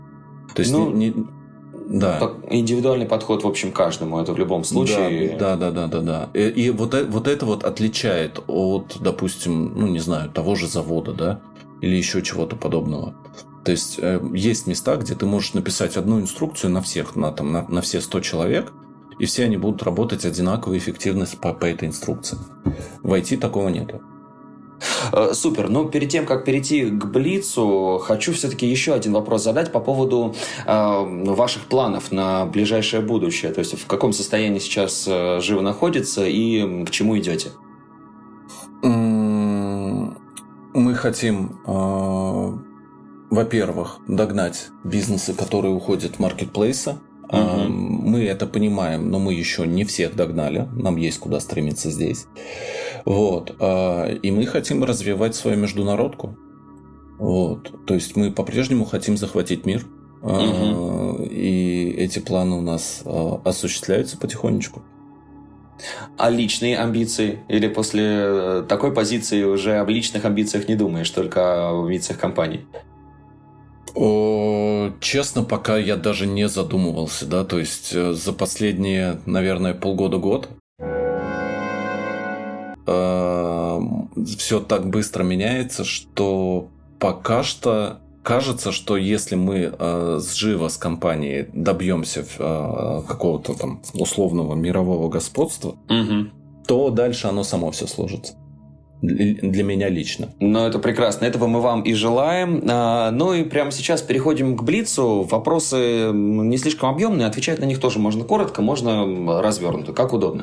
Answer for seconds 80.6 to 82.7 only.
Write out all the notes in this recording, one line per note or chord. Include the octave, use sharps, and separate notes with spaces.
D#2 F#3 A3 C#4 B4 F#5
G#2 E3 C5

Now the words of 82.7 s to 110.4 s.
э, все так быстро меняется, что пока что кажется, что если мы э, с живо с компанией добьемся э, какого-то там условного мирового господства, угу. то дальше оно само все сложится для меня лично. Ну, это прекрасно. Этого мы вам и желаем. А, ну и прямо сейчас переходим к Блицу. Вопросы не слишком объемные, отвечать на них тоже можно коротко, можно развернуто, как удобно.